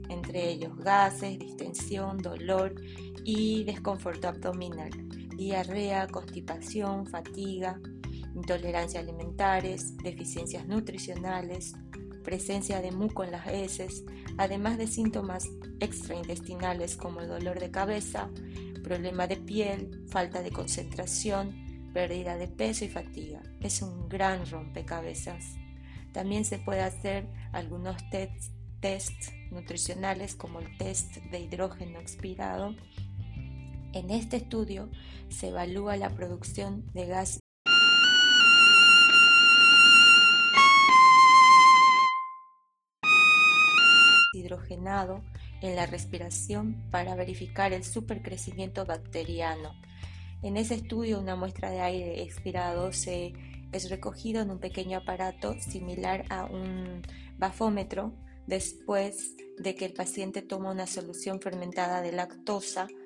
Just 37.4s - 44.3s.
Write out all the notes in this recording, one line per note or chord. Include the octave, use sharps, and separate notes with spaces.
F6
F#6
F6
F6
C#6
C6
D#6
F6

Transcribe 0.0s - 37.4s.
entre ellos gases, distensión, dolor y desconforto abdominal, diarrea, constipación, fatiga, intolerancia alimentares, deficiencias nutricionales, presencia de muco en las heces, además de síntomas extraintestinales como el dolor de cabeza, problema de piel, falta de concentración, pérdida de peso y fatiga. Es un gran rompecabezas. También se puede hacer algunos tests test nutricionales como el test de hidrógeno expirado. En este estudio se evalúa la producción de gas